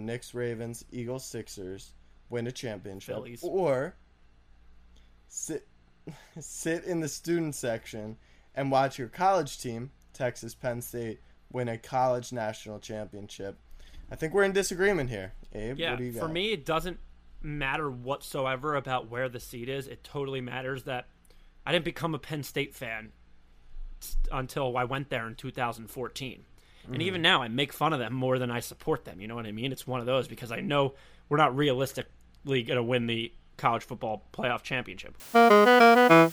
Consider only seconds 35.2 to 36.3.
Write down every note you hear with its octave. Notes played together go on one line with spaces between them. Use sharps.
A#3
G#3
B3
A#3
B3
E3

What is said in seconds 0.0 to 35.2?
Knicks, Ravens, Eagles, Sixers, win a championship, Phillies. or sit sit in the student section and watch your college team, Texas Penn State, win a college national championship? I think we're in disagreement here. Abe, Yeah, what do you for me, it doesn't matter whatsoever about where the seat is. It totally matters that I didn't become a Penn State fan until I went there in 2014. And even now, I make fun of them more than I support them. You know what I mean? It's one of those because I know we're not realistically going to win the college football playoff championship.